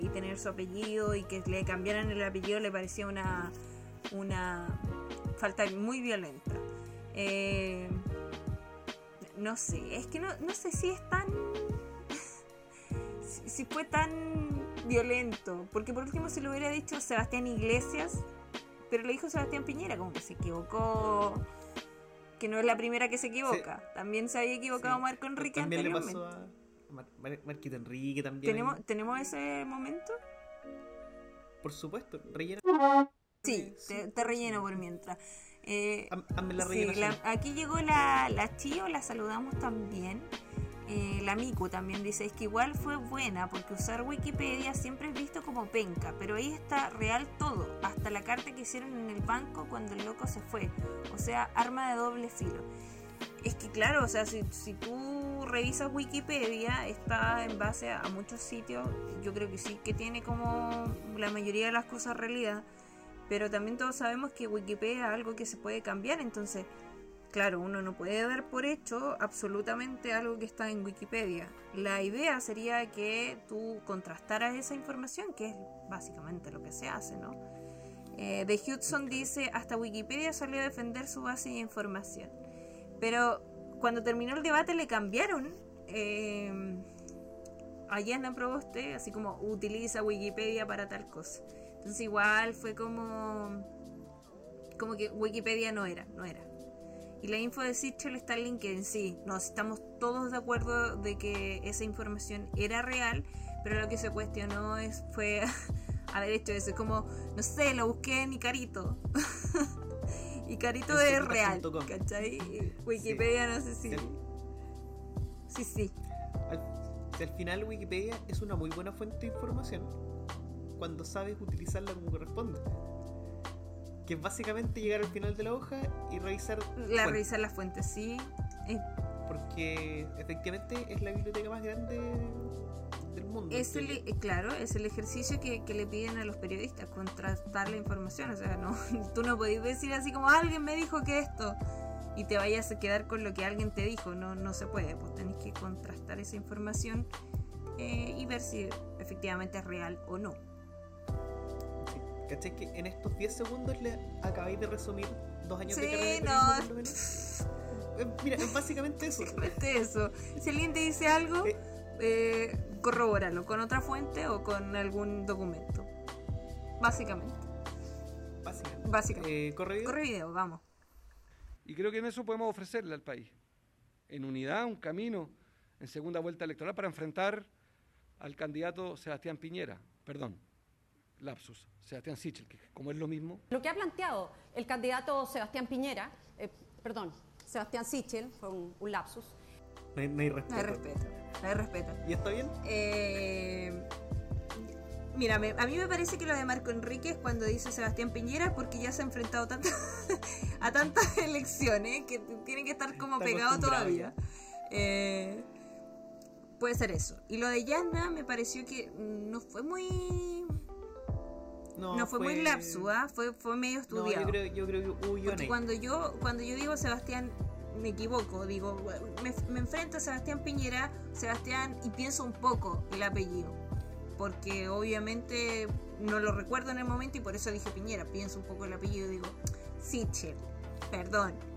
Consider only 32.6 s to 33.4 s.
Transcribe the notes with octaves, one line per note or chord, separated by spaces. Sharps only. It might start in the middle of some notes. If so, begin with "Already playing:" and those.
F#4
D#4
C#4